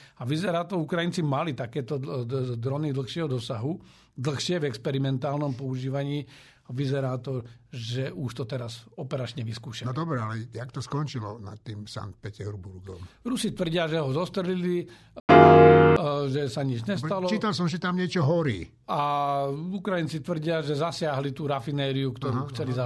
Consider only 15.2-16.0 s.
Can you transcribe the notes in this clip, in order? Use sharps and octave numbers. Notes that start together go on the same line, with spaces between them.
F#2 D#3 A#3 F4 G#4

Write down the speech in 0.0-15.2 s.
A vyzerá to, Ukrajinci mali takéto drony dlhšieho dosahu, dlhšie v experimentálnom používaní vyzerá to, že už to teraz operačne vyskúšajú. No dobre, ale jak to skončilo nad tým Sankt Peterburgom? Rusi tvrdia, že ho zostrelili, e,